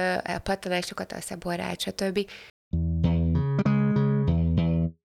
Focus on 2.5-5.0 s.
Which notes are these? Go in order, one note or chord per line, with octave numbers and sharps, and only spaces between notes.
E2
E2
C#3
G3
C#3 G#3
C#3
E2
E2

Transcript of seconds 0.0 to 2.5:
a pattanásokat, a szeborrát, stb.